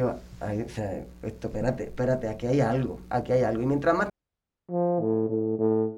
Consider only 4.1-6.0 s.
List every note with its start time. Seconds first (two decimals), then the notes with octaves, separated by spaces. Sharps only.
4.71 F3
5.00 A2
5.29 A2
5.59 A2